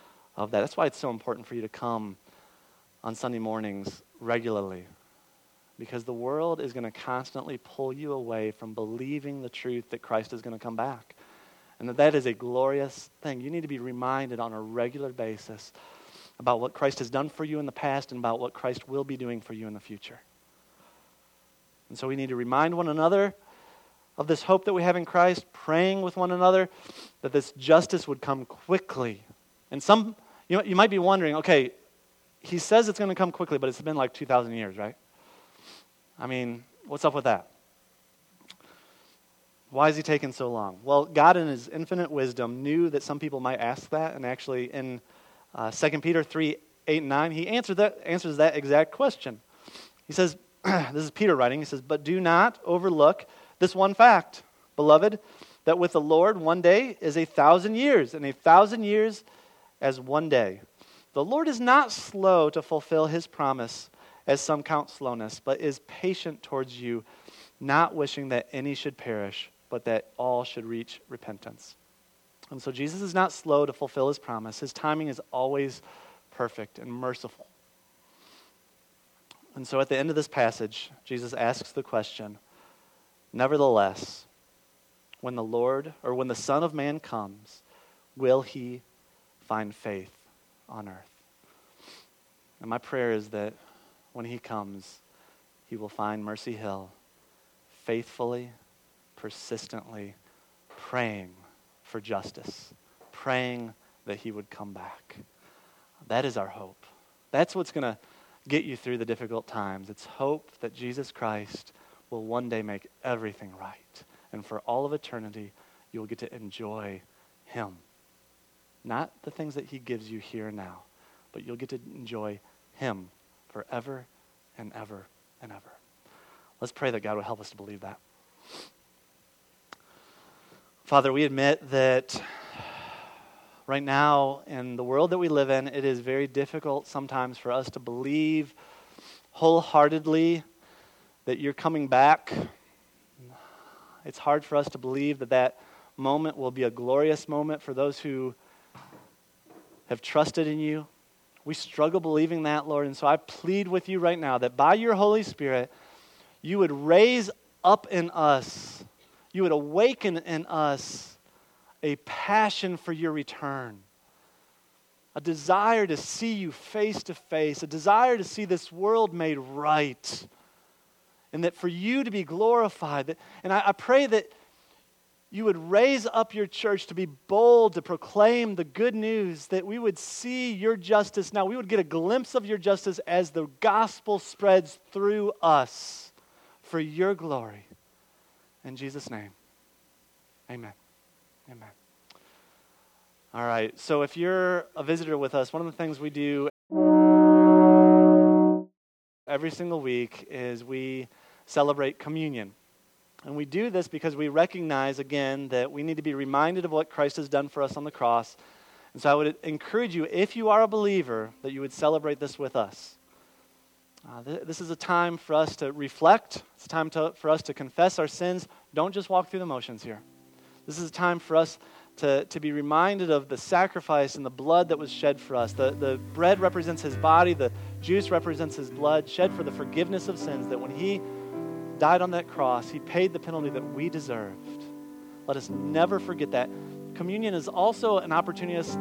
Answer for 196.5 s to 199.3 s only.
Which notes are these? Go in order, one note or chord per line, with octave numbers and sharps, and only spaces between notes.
F#3 D#4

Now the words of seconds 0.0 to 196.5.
of that. That's why it's so important for you to come on Sunday mornings regularly, because the world is going to constantly pull you away from believing the truth that Christ is going to come back. And that that is a glorious thing. You need to be reminded on a regular basis about what Christ has done for you in the past and about what Christ will be doing for you in the future. And so we need to remind one another of this hope that we have in Christ, praying with one another that this justice would come quickly. And some, you, know, you might be wondering, okay, he says it's going to come quickly, but it's been like 2,000 years, right? I mean, what's up with that? Why is he taking so long? Well, God, in his infinite wisdom, knew that some people might ask that, and actually, in uh, 2 Peter 3 8 and 9, he answered that, answers that exact question. He says, This is Peter writing. He says, But do not overlook this one fact, beloved, that with the Lord one day is a thousand years, and a thousand years as one day. The Lord is not slow to fulfill his promise, as some count slowness, but is patient towards you, not wishing that any should perish, but that all should reach repentance. And so Jesus is not slow to fulfill his promise. His timing is always perfect and merciful. And so at the end of this passage, Jesus asks the question Nevertheless, when the Lord or when the Son of Man comes, will he find faith on earth? And my prayer is that when he comes, he will find Mercy Hill faithfully, persistently praying for justice, praying that he would come back. That is our hope. That's what's going to get you through the difficult times. It's hope that Jesus Christ will one day make everything right. And for all of eternity, you'll get to enjoy him. Not the things that he gives you here and now, but you'll get to enjoy him forever and ever and ever. Let's pray that God will help us to believe that. Father, we admit that right now in the world that we live in, it is very difficult sometimes for us to believe wholeheartedly that you're coming back. It's hard for us to believe that that moment will be a glorious moment for those who have trusted in you. We struggle believing that, Lord. And so I plead with you right now that by your Holy Spirit, you would raise up in us you would awaken in us a passion for your return, a desire to see you face to face, a desire to see this world made right, and that for you to be glorified. And I, pray that you would raise up your church to be bold to proclaim the good news, that we would see your justice now. We would get a glimpse of your justice as the gospel spreads through us for your glory. In Jesus' name, amen. Amen. All right, so if you're a visitor with us, one of the things we do